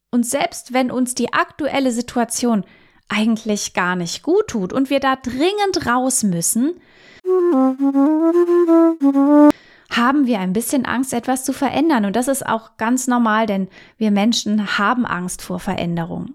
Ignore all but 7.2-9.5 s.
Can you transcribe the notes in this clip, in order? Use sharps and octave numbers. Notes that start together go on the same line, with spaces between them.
F#4
F4
C4
C#4
C#4
D#4
E4
F4
F4
E4
C#4
C#4
D4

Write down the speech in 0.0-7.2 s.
Und selbst wenn uns die aktuelle Situation eigentlich gar nicht gut tut und wir da dringend raus müssen,